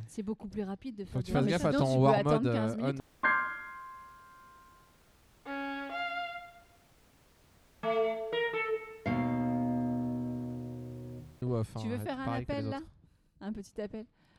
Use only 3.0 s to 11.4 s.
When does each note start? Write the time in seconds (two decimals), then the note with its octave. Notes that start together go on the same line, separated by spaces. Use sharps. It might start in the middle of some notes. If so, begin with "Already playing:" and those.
3.23 C6 D6 F6 G6 G#6 C7
5.46 C#4
5.92 F5
7.83 A3
8.32 A#4
8.53 A4
9.06 D#2 B2 F5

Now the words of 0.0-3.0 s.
C'est beaucoup plus rapide de faire Faut que tu fasses mais gaffe à ton tu peux war attendre mode 15 euh, minutes.